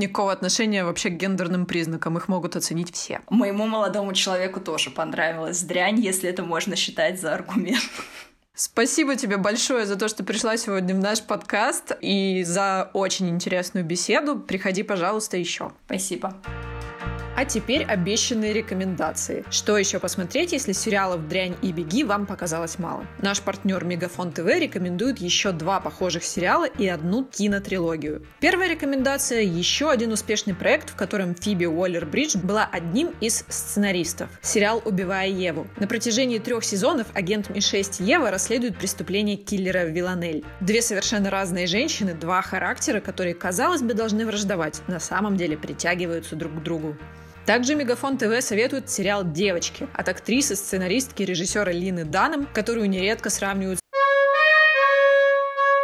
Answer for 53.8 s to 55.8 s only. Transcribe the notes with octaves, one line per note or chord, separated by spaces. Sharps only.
C#5
D#5
C#5
C#5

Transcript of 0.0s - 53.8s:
никакого отношения вообще к гендерным признакам. Их могут оценить все. Моему молодому человеку тоже понравилась «Дрянь», если это можно считать за аргумент. Спасибо тебе большое за то, что пришла сегодня в наш подкаст и за очень интересную беседу. Приходи, пожалуйста, еще. Спасибо. А теперь обещанные рекомендации. Что еще посмотреть, если сериалов «Дрянь» и «Беги» вам показалось мало? Наш партнер Мегафон ТВ рекомендует еще два похожих сериала и одну кинотрилогию. Первая рекомендация– еще один успешный проект, в котором Фиби Уоллер-Бридж была одним из сценаристов. Сериал «Убивая Еву». На протяжении трех сезонов агент Ми-6 Ева расследует преступление киллера Виланель. Две совершенно разные женщины, два характера, которые, казалось бы, должны враждовать, на самом деле притягиваются друг к другу. Также Мегафон ТВ советует сериал «Девочки» от актрисы, сценаристки, режиссера Лины Даном, которую нередко сравнивают